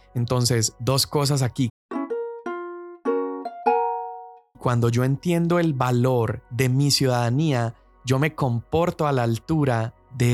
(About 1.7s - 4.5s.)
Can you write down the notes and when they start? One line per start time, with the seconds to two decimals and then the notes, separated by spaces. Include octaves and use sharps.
1.91 C#4 E4 F#4
2.10 A#4
2.46 F4
3.05 C#4 F#4 A#4
3.45 F5
3.66 A#4 F#5 G#5 A#5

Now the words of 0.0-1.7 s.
Entonces, dos cosas aquí.